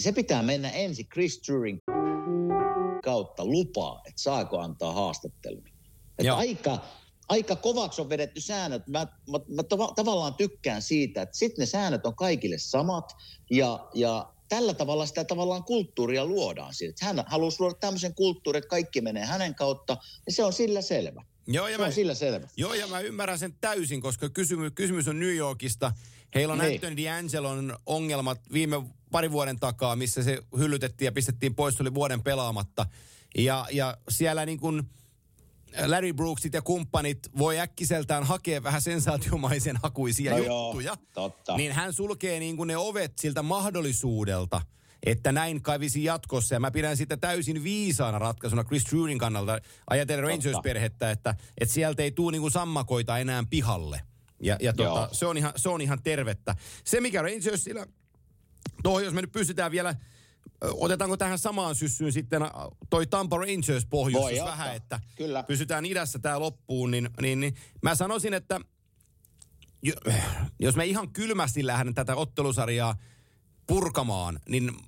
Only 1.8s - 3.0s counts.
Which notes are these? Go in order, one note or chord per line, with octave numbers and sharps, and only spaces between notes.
F#4
D#3 G4
F3
G4
F#4
F#3